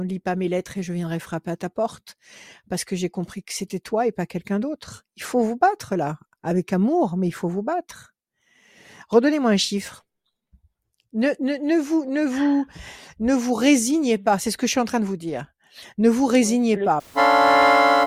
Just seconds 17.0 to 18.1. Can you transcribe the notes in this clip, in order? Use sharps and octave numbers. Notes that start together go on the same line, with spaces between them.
C#4 D4 A4 F5 B5 C6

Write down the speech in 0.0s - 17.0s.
lis pas mes lettres et je viendrai frapper à ta porte parce que j'ai compris que c'était toi et pas quelqu'un d'autre. Il faut vous battre là, avec amour, mais il faut vous battre. Redonnez-moi un chiffre. Ne ne ne vous ne vous ne vous résignez pas, c'est ce que je suis en train de vous dire. Ne vous résignez le pas.